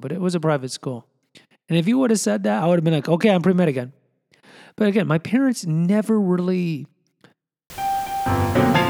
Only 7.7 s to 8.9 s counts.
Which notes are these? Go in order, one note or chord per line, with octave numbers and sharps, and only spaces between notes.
G5
G5
G1 F2
B2 D3 F#3 A#3 C4
F3 A5 G#6 C7 F7